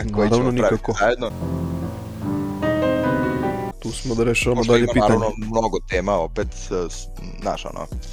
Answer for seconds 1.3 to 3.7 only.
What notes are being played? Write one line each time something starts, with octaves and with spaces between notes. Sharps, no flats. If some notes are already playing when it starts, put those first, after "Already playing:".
Already playing: F1
F2 C3 E3
A1
G2 D3 G3
E1 D#4 D#5
C4 C5
D2 C3 B3 B4
F#4
A#1 G3 G4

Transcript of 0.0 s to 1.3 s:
koji naravno, ćemo praviti zajedno.